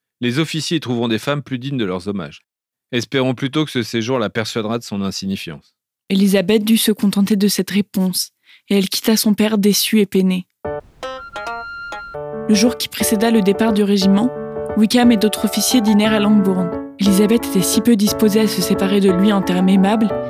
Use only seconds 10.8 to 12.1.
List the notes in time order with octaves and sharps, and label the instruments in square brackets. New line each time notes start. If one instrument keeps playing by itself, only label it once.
[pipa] C4
[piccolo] F6
[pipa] G#3 [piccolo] F6
[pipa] A#3
G#3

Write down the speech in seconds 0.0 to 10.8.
Les officiers trouveront des femmes plus dignes de leurs hommages. Espérons plutôt que ce séjour la persuadera de son insignifiance. Elisabeth dut se contenter de cette réponse, et elle quitta son père déçu et peiné.